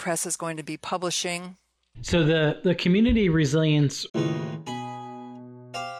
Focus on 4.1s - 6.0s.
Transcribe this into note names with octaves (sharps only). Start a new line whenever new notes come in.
A1 D#2 C#3 E3 F3 D#4
B2 G#4 B5
G4 C5 F5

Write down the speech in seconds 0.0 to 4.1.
Press is going to be publishing. So the the community resilience